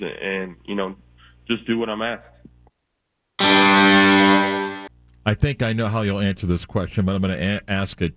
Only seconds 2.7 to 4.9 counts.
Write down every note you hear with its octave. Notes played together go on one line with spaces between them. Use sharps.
G3 D4